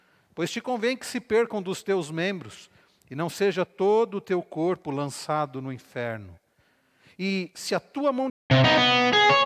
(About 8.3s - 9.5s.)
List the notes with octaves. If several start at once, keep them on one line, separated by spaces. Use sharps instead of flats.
C3
B3 D#4
B3
G#4
C#5